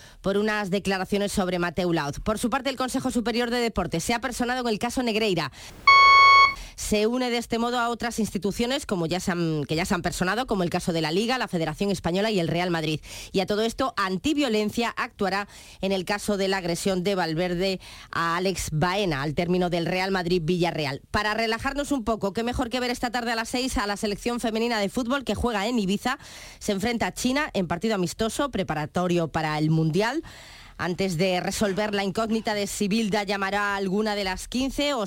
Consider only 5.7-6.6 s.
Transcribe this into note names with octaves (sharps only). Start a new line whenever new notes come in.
C#6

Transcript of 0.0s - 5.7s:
por unas declaraciones sobre Mateu Laud. Por su parte, el Consejo Superior de Deportes se ha personado en el caso Negreira.